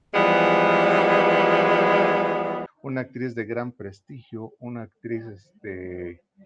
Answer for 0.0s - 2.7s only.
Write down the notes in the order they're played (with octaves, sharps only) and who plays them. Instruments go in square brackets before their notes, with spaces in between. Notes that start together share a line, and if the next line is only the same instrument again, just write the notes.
[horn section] E3 F3 G3 G#3 B3